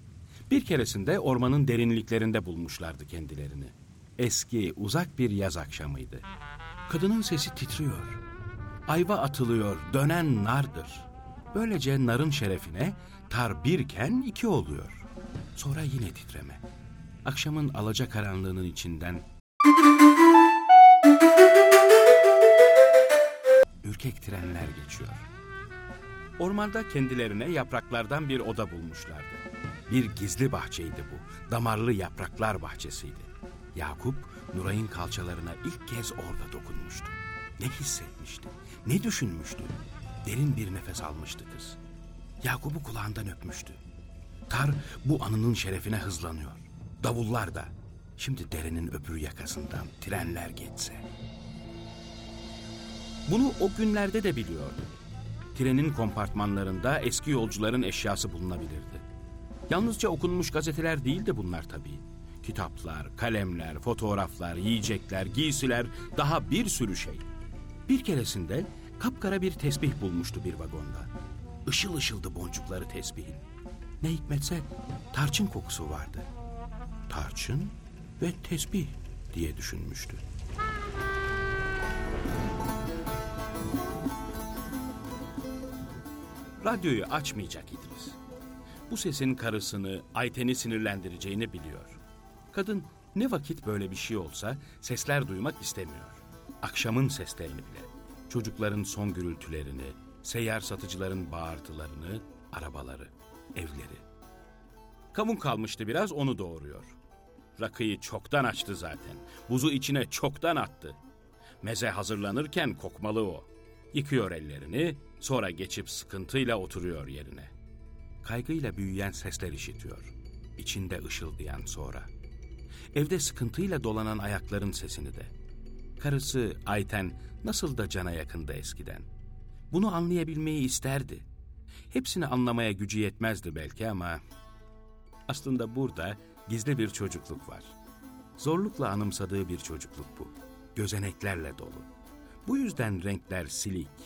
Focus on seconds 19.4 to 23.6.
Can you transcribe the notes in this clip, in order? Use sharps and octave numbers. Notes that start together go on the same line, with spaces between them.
D6
D4 C6
E4
D4 D6
D4 C6
E4 B5
A5
F#5
D4 E5
E4
F#4
G4
G4
A4
B4
G4
A4
B4
C5
C5
D5
C5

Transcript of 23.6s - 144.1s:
ürkek trenler geçiyor. Ormanda kendilerine yapraklardan bir oda bulmuşlardı. Bir gizli bahçeydi bu. Damarlı yapraklar bahçesiydi. Yakup, Nuray'ın kalçalarına ilk kez orada dokunmuştu. Ne hissetmişti, ne düşünmüştü? Derin bir nefes almıştı kız. Yakup'u kulağından öpmüştü. Tar bu anının şerefine hızlanıyor. Davullar da. Şimdi derenin öbür yakasından trenler geçse. Bunu o günlerde de biliyordu. Trenin kompartmanlarında eski yolcuların eşyası bulunabilirdi. Yalnızca okunmuş gazeteler değildi bunlar tabii. Kitaplar, kalemler, fotoğraflar, yiyecekler, giysiler, daha bir sürü şey. Bir keresinde kapkara bir tesbih bulmuştu bir vagonda. Işıl ışıldı boncukları tesbihin. Ne hikmetse tarçın kokusu vardı. Tarçın ve tesbih diye düşünmüştü. Radyoyu açmayacak İdris. Bu sesin karısını, Ayten'i sinirlendireceğini biliyor. Kadın ne vakit böyle bir şey olsa sesler duymak istemiyor. Akşamın seslerini bile. Çocukların son gürültülerini, seyyar satıcıların bağırtılarını, arabaları, evleri. Kavun kalmıştı biraz onu doğuruyor. Rakıyı çoktan açtı zaten. Buzu içine çoktan attı. Meze hazırlanırken kokmalı o. Yıkıyor ellerini, sonra geçip sıkıntıyla oturuyor yerine. Kaygıyla büyüyen sesler işitiyor. İçinde ışıldayan sonra. Evde sıkıntıyla dolanan ayakların sesini de. Karısı Ayten nasıl da cana yakında eskiden. Bunu anlayabilmeyi isterdi. Hepsini anlamaya gücü yetmezdi belki ama... Aslında burada gizli bir çocukluk var. Zorlukla anımsadığı bir çocukluk bu. Gözeneklerle dolu. Bu yüzden renkler silik,